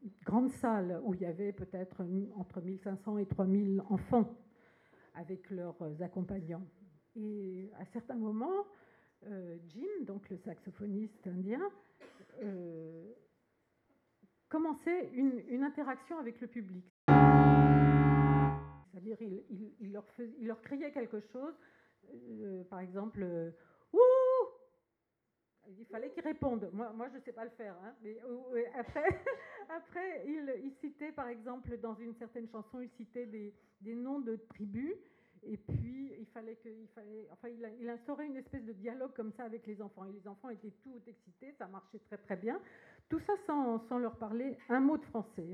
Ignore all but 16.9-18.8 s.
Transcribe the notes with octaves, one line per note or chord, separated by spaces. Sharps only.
D2 C#3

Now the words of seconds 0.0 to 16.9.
grandes salles où il y avait peut-être entre 1500 et 3000 enfants avec leurs accompagnants. Et à certains moments, euh, Jim, donc le saxophoniste indien, euh, commençait une, interaction avec le public.